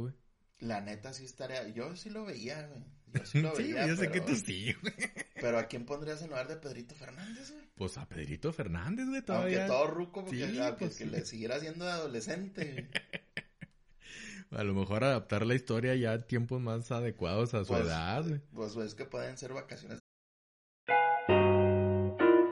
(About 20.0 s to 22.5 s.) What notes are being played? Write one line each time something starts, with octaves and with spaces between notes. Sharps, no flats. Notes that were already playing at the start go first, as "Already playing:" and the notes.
B4 E5 F5 G#5
G2 F#4 G4 C5 D#5 A#5
E4 F4 A#4 D5 D#5 F#5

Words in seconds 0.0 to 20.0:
güey. La neta sí estaría. Yo sí lo veía, güey. Yo sí lo Sí, veía. yo sé pero, que tú sí, güey. Pero ¿a quién pondrías en lugar de Pedrito Fernández, güey? Pues a Pedrito Fernández, güey, Aunque todavía. todo ruco, porque, Sí, ah, pues le siguiera siendo de adolescente. A lo mejor adaptar la historia ya a tiempos más adecuados a su Pues, edad, güey. Pues es que pueden ser Vacaciones